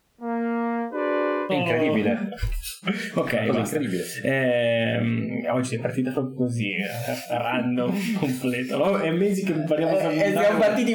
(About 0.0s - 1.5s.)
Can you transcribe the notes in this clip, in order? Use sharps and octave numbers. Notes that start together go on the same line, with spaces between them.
A#3
D4 F#4 G#4 B4 C5 D5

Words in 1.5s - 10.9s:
È incredibile. Ok, Cosa incredibile. Ehm, oggi è partita proprio così, eh, random, completo. Oh, è mesi che parliamo Eh, sempre eh, siamo partiti